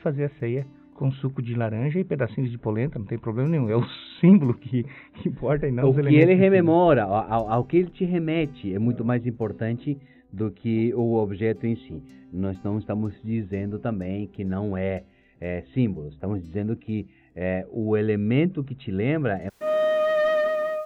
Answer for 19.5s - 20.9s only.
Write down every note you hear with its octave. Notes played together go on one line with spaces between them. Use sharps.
D#5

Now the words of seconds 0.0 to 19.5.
fazer a ceia com suco de laranja e pedacinhos de polenta, não tem problema nenhum. É o símbolo que, importa e não o os que ele rememora, ao, ao, que ele te remete, é muito mais importante do que o objeto em si. Nós não estamos dizendo também que não é, é símbolo, estamos dizendo que é, o elemento que te lembra é